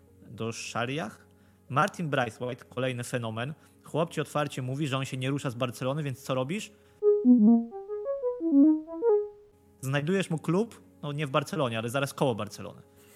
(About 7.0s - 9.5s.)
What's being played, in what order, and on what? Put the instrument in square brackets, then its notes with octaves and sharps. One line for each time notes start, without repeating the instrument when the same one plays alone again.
[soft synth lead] G#4
B3
G#3
A#3
G4
G#4
C#5
B4
E4
C#4
D#4
E4
A#4
G#4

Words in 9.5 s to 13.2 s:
Znajdujesz mu klub, no nie w Barcelonie, ale zaraz koło Barcelony.